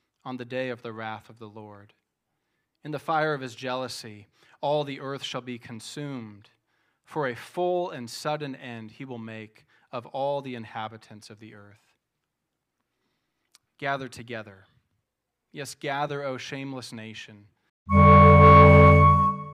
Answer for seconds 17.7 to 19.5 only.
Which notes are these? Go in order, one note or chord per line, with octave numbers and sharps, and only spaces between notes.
F2 D3 G3 C#6